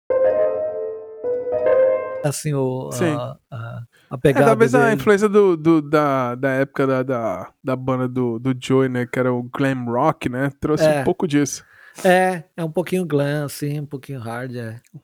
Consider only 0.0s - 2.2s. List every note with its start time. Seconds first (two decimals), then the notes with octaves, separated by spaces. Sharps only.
0.10 C5
0.24 D#5
0.39 A4
1.24 B4
1.52 D#5
1.66 C5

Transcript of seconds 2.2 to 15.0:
Assim, o, a, a, a pegada. É, talvez a influência do, do, da, da época da, da, da banda do, do Joey, né? Que era o glam rock, né? Trouxe é. um pouco disso. É, é um pouquinho glam, assim, um pouquinho hard, é.